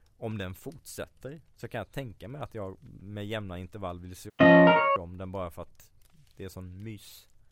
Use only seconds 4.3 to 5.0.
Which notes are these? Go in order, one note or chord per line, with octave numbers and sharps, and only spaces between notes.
F3 C#4 D#5
A#4
C#5